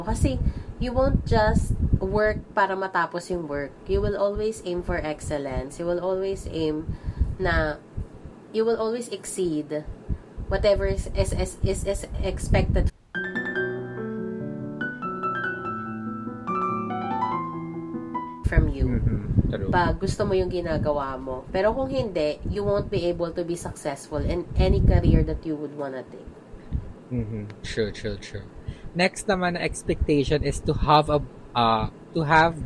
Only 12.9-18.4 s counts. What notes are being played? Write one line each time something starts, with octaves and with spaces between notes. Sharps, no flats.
F#3 G6
A6
B3 A6
A6
B2 G6
B2
A3
F#3
D3
D3
B3 F#6
F#3 E6
B2 E6
G6
B2 F#6
A2 E6
A2
B3
B3
F#3 D6
E6
D6
A2
B3 F#5
G5
B3 A5
B5
E3 C6
E3
E3
B3
B3 B5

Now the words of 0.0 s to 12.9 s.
Kasi you won't just work para matapos yung work. You will always aim for excellence. You will always aim na you will always exceed whatever is is, is, is, is expected